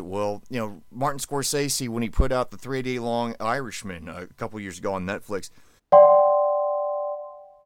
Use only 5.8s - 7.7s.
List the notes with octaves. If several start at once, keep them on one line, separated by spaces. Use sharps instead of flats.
D5 F#5 G5 C6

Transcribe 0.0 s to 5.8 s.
Well, you know, Martin Scorsese, when he put out the three day long Irishman a couple years ago on Netflix,